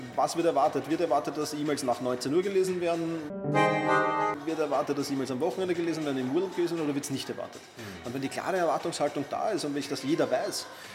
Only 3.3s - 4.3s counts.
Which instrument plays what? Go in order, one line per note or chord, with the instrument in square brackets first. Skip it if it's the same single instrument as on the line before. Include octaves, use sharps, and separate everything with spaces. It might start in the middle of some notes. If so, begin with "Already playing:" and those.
Already playing: [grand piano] G3
D3
[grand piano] D#3 [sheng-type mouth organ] G#4 C5 D#5 G5
[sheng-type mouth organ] D4 G4 C5 D#5
G#4